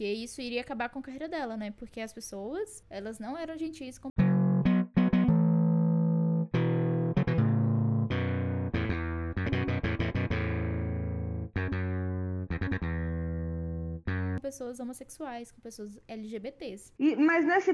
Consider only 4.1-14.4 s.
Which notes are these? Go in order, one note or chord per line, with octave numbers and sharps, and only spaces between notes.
C#3 F#3
F#3 B3
F#3 B3
F#3 B3
E3 A3
B2 E3
C#3 F#3
B2 E3
A2 C#3
F#2 B2
E2 A2
E2
F#2
A2
F#2 B2
F#2 B2
E2 A2
E2 A2
F#2 B2
E2 A2
F#2
F#2
E2
F#2
F#2
E2
F#2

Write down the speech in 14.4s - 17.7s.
pessoas homossexuais, com pessoas LGBTs. E, mas nesse